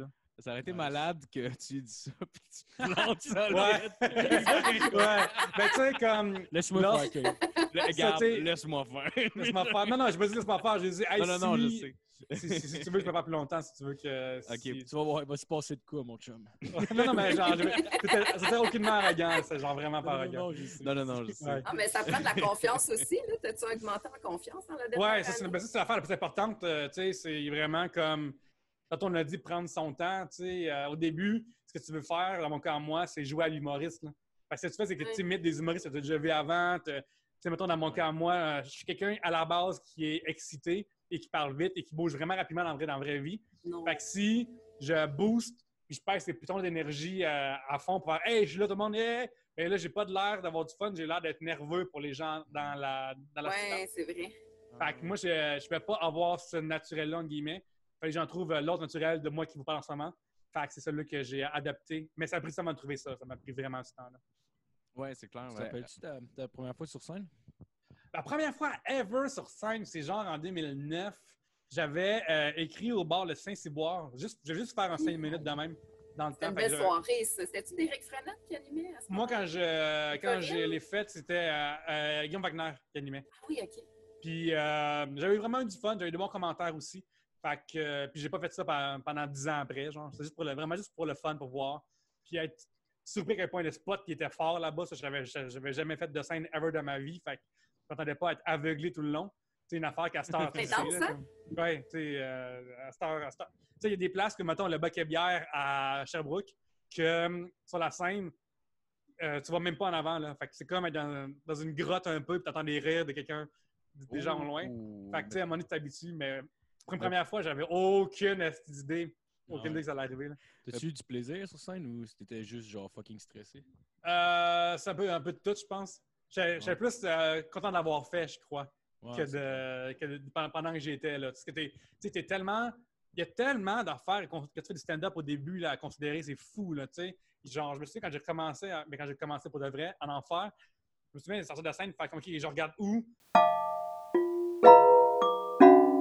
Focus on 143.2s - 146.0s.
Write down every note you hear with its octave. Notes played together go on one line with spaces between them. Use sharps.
D#5 F5 A5 D6
F4
G#4 B4 D#5 F5 A#5 B5
D6
C#4 D4 F#4 D#5 F5 B5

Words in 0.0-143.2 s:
Là. Ça aurait été Ouais. malade que tu aies dit ça, puis tu plantes ça. Ouais. ouais. Ben, tu sais, comme. Laisse-moi faire. Regarde, laisse-moi faire. Laisse-moi faire. Non, non, je me dis laisse-moi faire. J'ai dit, hey, non, non, non, je sais. Si, si- si tu veux, je peux pas plus longtemps. Si tu veux que. Ok. Tu vas voir, il va se passer de quoi, mon chum? non, non, mais genre, je- c'était aucunement arrogant. C'est genre vraiment pas arrogant. je sais. Non, non, non, je sais. Ouais. Ah, mais ça prend de la confiance aussi. là. T'as-tu augmenté en confiance dans la dernière Ouais, ça, c'est ben, ça, c'est l'affaire la plus importante. euh, tu sais, c'est vraiment comme. Quand on a dit prendre son temps, tu sais, euh, au début, ce que tu veux faire, dans mon cas, moi, c'est jouer à l'humoriste. là. Parce que ce que tu fais, c'est que tu imites des humoristes que tu as déjà vu avant. Tu sais, mettons, dans mon cas, moi, euh, je suis quelqu'un à la base qui est excité et qui parle vite et qui bouge vraiment rapidement dans, la vraie- dans la vraie vie. Non. Fait que si je booste puis je pèse ces pitons d'énergie euh, à fond pour faire Hey, je suis là, tout le monde, hey! Et là, j'ai pas de l'air d'avoir du fun, j'ai l'air d'être nerveux pour les gens dans la, dans la Ouais, c'est vrai. fait que moi, je ne peux pas avoir ce naturel-là, entre guillemets. Fait que j'en trouve euh, l'autre naturel de moi qui vous parle en ce moment. Fait que c'est celui que j'ai adapté. Mais ça a pris ça de trouver ça. Ça m'a pris vraiment ce temps-là. Ouais, c'est clair. Tu ouais. rappelles-tu ta, ta première fois sur scène? La première fois ever sur scène, c'est genre en 2009. J'avais euh, écrit au bar Le Saint-Cyboire. Juste, je vais juste faire un 5 minutes de même dans le C'était temps. une belle je- soirée, ça. C'était-tu Derek Frenette qui animait à ce Moi, quand je, quand je l'ai fait, c'était euh, euh, Guillaume Wagner qui animait. Ah oui, OK. Puis euh, j'avais vraiment eu du fun, j'avais eu de bons commentaires aussi. Fait que, euh, puis j'ai pas fait ça pe- pendant 10 ans après, genre. C'est juste pour le, vraiment juste pour le fun, pour voir. Puis être surpris à quel point le spot qui était fort là-bas, ça, j'avais, j'avais jamais fait de scène ever de ma vie. Fait que je m'attendais pas à être aveuglé tout le long. C'est une affaire qu'à cette heure, danse, là, hein? Ouais, tu sais, euh, à cette heure, à cette heure. Tu sais, il y a des places comme, mettons, le bac à bière à Sherbrooke, que euh, sur la scène, euh, tu vas même pas en avant, là. Fait que c'est comme être dans, dans une grotte un peu, puis t'entends des rires de quelqu'un, des gens loin. Fait que, tu sais, à un moment donné, tu t'habitues, mais pour une première fois, j'avais aucune d'idée. Aucune idée que ça allait arriver. T'as-tu eu du plaisir sur scène ou c'était juste genre fucking stressé? Euh, c'est un peu, un peu de tout, je pense. J'étais plus euh, content de l'avoir fait, je crois, que, c'est de, que de- pendant, que j'étais là. Parce que t'es- tu sais, tellement. Il y a tellement d'affaires que tu fais du stand-up au début là, à considérer, c'est fou, là. Genre, je me souviens quand j'ai recommencé, à- mais quand j'ai commencé pour de vrai, à en faire, me souviens de sortir de la scène, faire comme, OK, je regarde où,